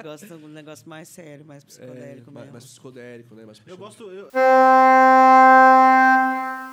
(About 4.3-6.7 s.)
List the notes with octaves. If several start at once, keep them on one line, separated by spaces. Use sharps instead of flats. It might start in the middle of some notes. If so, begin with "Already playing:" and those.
C4 C5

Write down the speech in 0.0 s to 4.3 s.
Eu gosto de um negócio mais sério, mais psicodélico é, mais, mesmo. mais psicodélico, né? Mais Eu gosto, eu,